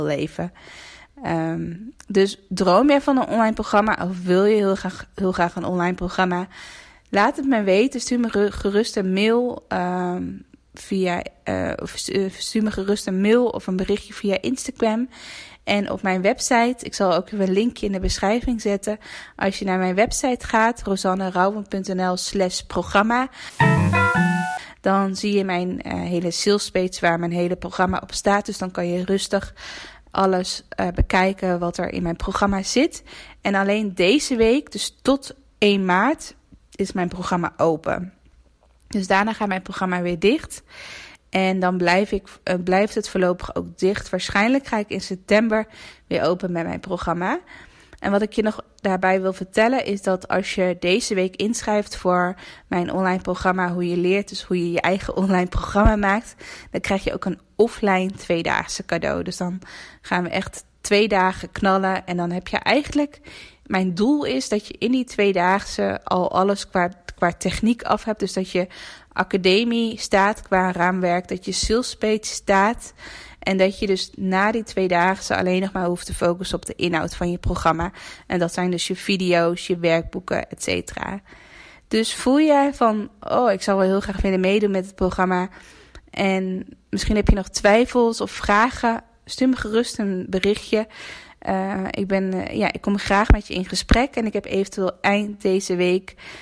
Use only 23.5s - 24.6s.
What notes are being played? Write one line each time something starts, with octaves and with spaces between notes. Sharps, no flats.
C#3 E3 G3 E4 A4 A#5
G2 D#3 F3
F4 B4 F5
F3 G3 F#5 A5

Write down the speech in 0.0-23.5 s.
leven. Um, dus droom je van een online programma of wil je heel graag, heel graag een online programma? Laat het me weten. Stuur me gerust een mail um, via. Uh, of stuur me gerust een mail of een berichtje via Instagram. En op mijn website, ik zal ook een linkje in de beschrijving zetten. Als je naar mijn website gaat, rosannerouwen.nl slash programma,